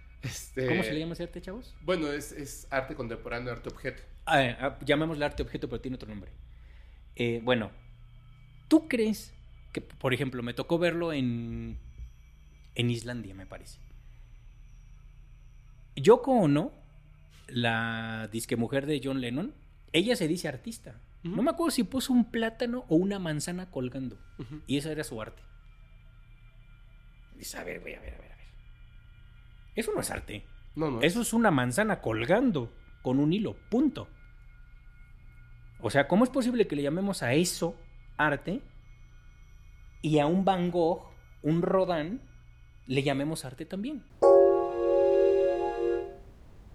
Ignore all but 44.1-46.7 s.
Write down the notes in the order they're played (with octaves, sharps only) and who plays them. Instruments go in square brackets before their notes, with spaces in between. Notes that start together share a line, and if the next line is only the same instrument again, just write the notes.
[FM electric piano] F4 G4 A#4 C#5 F5 G#5